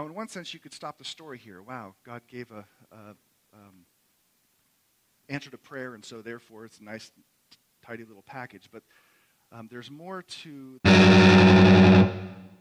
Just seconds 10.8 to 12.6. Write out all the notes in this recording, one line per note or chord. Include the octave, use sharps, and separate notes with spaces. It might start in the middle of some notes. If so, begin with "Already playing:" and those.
G2 F#3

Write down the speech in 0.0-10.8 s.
in one sense, you could stop the story here. Wow, God gave a, a um, answer to prayer, and so therefore it's a nice, tidy little package. But um, there's more to